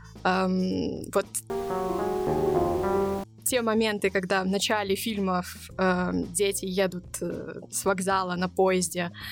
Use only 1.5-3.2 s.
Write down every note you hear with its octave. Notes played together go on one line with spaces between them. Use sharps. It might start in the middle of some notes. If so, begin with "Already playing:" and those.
Already playing: A#3 G4
F#3
F4
G#3 F#4
D#2 G#4
G4
F#4
F2 F4
F#4
G3
G4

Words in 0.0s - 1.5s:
эм, вот